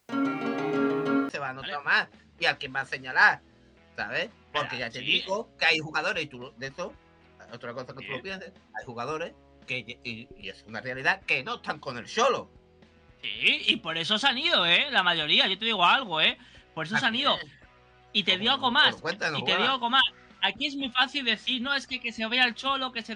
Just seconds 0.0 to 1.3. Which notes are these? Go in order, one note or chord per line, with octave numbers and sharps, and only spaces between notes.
A#3 C#4
D#3 G4
A#3 C#4
D#3 G#4
A#3 C#4
D#3
A#3 C#4